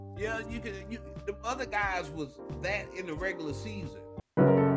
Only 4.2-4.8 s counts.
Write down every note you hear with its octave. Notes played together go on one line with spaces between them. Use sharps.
F#1 F#2 C#3 B4
A#4
A4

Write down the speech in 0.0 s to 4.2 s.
Yeah, you can. You, the other guys was that in the regular season.